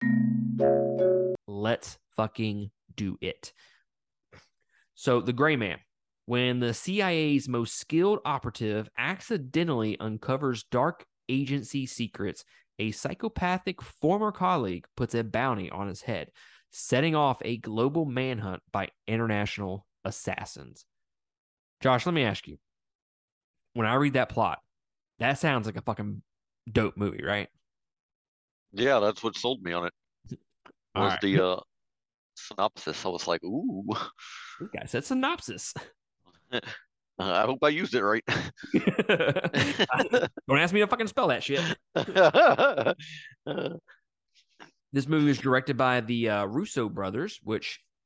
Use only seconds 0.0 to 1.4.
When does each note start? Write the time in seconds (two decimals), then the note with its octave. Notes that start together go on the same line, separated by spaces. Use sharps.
0.01 C3 A3 B3 A#6
0.58 F4 G#4 C#5 D#5 F5
0.97 F#4 C#5 D5